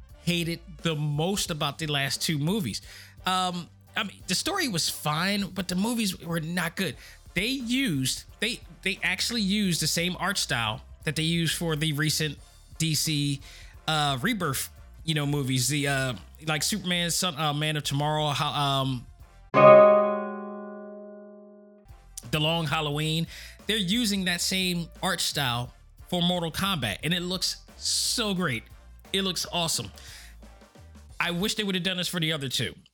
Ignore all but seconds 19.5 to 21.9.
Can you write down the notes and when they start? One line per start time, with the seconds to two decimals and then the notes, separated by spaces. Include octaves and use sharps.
19.54 G#3 F#4 G4 C#5 D#5